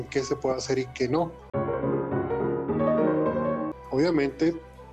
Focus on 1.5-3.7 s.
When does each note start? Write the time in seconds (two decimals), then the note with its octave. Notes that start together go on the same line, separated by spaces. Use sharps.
1.54 C#2 C#5
1.68 A#4
1.73 C5
1.83 C#3 F3
1.92 G#4
2.11 C#2 F#4
2.30 A#4
2.40 C#3 F3 G#4
2.68 D#2 G#4
2.79 C#5
2.87 D#5
2.97 D#3 F#3 A#4
3.07 C5
3.26 D#2 C5
3.45 C#5
3.55 D#3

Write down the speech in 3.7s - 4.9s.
Obviamente,